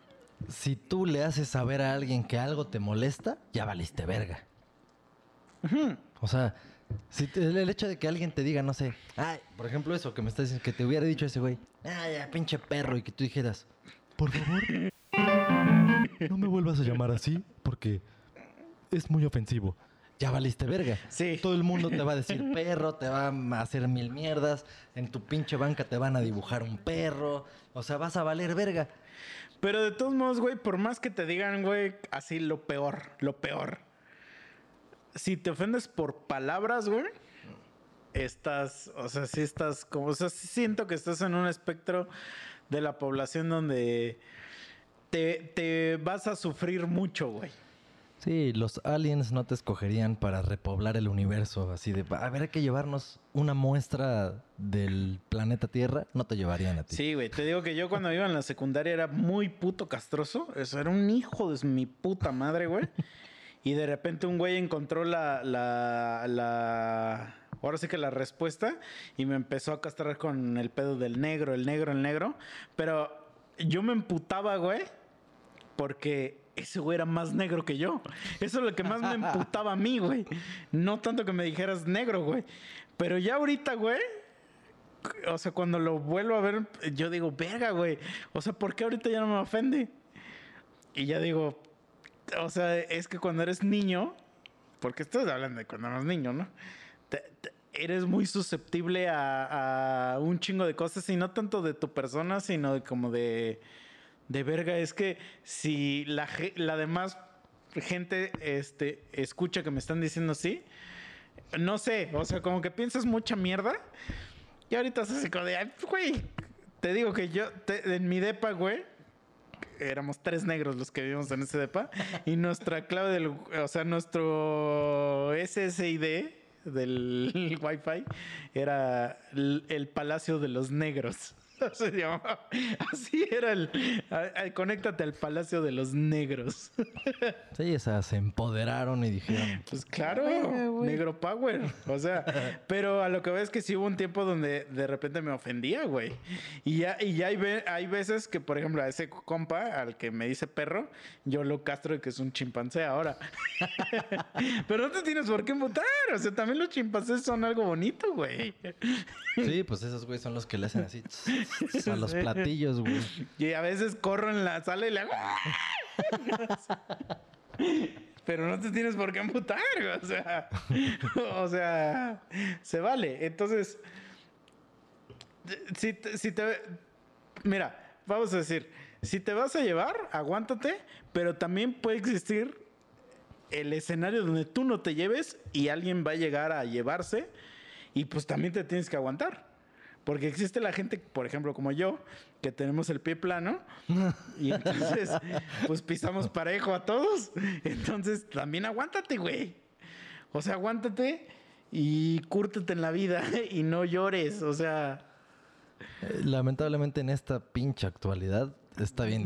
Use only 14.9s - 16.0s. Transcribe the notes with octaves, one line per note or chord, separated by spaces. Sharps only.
G#3 G4
D5
F3 C4
E3 A3
A#3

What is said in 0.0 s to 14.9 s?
Si tú le haces saber a alguien que algo te molesta, ya valiste verga. O sea, si te- el hecho de que alguien te diga, no sé, ay, por ejemplo, eso que me estás diciendo, que te hubiera dicho ese güey, ay, ya, pinche perro, y que tú dijeras, por favor,